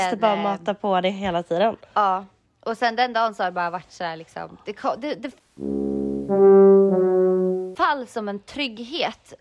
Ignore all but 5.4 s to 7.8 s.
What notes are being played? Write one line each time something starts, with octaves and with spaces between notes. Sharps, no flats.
C#2
G3
F#3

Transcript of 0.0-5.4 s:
måste bara mata på det hela tiden. Ja. Och sen den dagen så har det bara varit så här liksom, det, det, det